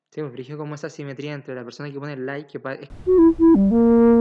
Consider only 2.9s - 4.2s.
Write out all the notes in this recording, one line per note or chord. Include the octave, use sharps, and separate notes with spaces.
F#4
E4
E4
G3
A#3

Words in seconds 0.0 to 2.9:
Sí, pues brillo como esa simetría entre la persona que pone el like, que es